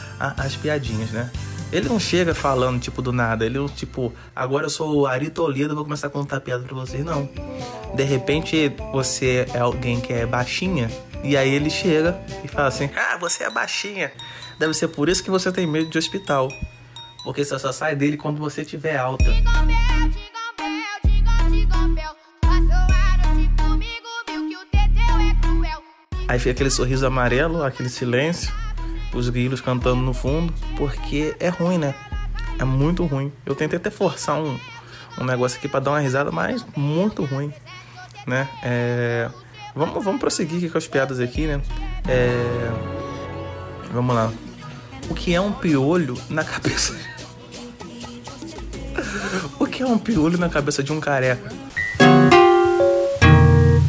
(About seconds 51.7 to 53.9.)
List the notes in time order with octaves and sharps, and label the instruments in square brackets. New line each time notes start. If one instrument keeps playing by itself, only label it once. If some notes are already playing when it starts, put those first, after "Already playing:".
[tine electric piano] A#6 B6
[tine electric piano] D3 B3 G4 [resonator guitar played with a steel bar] F3 F#3 C#5
[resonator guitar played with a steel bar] F4 G4 [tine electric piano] D6
[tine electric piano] C#5
[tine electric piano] F2 B2 D3 [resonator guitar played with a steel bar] D#3 A#3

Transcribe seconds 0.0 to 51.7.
a- as piadinhas, né? Ele não chega falando, tipo, do nada. Ele, tipo, agora eu sou o Ari Toledo, vou começar a contar piada pra vocês. Não. De repente, você é alguém que é baixinha, e aí ele chega e fala assim: Ah, você é baixinha. Deve ser por isso que você tem medo de hospital. Porque você só sai dele quando você tiver alta. Aí fica aquele sorriso amarelo, aquele silêncio, os grilos cantando no fundo, porque é ruim, né? É muito ruim. Eu tentei até forçar um, um negócio aqui pra dar uma risada, mas muito ruim, né? É, Vamos, vamos prosseguir com as piadas aqui, né? É, Vamos lá. O que é um piolho na cabeça? o que é um piolho na cabeça de um careca?